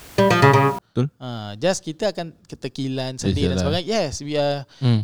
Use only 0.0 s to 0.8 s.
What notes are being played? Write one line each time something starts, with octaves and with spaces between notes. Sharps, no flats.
G3
F3
C#3
C#3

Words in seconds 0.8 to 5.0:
Betul. Uh, just kita akan ketekilan sedih dan sebagainya. Yes, we are Hmm.